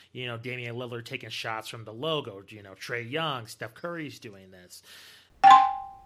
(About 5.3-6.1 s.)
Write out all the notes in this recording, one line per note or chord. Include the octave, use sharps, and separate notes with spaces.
G5 G#5 C6